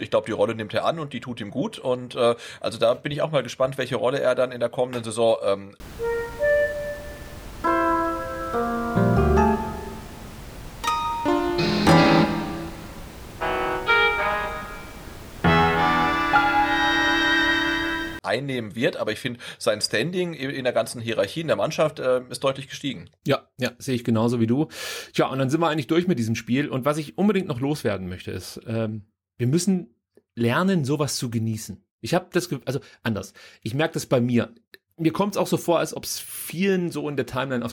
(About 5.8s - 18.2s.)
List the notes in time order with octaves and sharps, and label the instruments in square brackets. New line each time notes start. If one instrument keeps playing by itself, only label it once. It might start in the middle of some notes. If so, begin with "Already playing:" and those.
[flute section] A#4
D5
[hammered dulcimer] E4 C5
A#3
[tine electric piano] A#2 F3 G3
[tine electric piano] D2 F#4 [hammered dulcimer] G4
[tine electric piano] A3 A5 [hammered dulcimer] G#4
[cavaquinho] A#5 D#6
[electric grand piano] D4 F4
[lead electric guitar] E3 G#3
[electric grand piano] E2 C#5 [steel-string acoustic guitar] E3 C#4 D4 [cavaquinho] G4 F5 B5
[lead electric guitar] G3 G#3
[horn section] B2 D#3 E3 F#3
G#4 A#4
G3 G#3
[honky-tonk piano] E2 [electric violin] G#4 E5
[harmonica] D4 E4 [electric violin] D5
[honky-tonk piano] G#5 F6
[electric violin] G6 A#6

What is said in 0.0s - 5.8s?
ich glaube, die Rolle nimmt er an und die tut ihm gut und äh, also da bin ich auch mal gespannt, welche Rolle er dann in der kommenden Saison ähm,